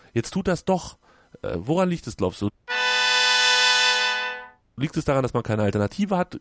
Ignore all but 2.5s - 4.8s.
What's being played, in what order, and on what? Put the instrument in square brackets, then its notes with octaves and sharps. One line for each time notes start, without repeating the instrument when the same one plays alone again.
[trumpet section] G#3 B3 B4 A5